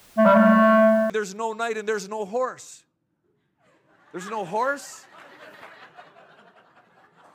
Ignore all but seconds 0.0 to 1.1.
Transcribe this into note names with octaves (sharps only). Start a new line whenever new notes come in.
A3
G3
A3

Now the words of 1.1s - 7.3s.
There's no knight and there's no horse. There's no horse?